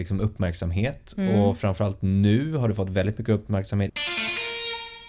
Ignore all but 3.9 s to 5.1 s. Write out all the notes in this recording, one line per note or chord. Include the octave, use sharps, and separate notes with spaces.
D4
F4
A3
F4
A#4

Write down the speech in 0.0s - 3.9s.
liksom uppmärksamhet Mm. och framförallt nu har det fått väldigt mycket uppmärksamhet.